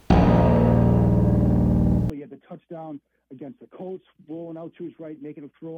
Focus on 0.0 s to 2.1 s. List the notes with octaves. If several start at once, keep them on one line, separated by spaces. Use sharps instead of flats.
D#1 A#1